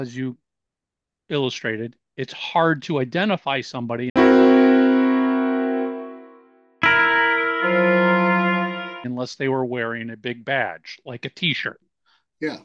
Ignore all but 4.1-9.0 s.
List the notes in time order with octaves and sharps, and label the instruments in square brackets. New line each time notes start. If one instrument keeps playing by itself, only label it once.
[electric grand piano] C4 E4 F#4 A#4
[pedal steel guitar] E4 A#4
[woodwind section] F3 F#3 F4